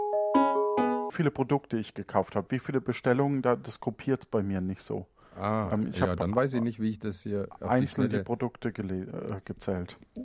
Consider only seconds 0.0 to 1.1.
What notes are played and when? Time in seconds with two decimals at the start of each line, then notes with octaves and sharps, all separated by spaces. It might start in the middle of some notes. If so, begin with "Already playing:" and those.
Already playing: G#4 G#5
0.13 D#5
0.34 C#4 B5
0.55 G#4
0.77 B3 G#5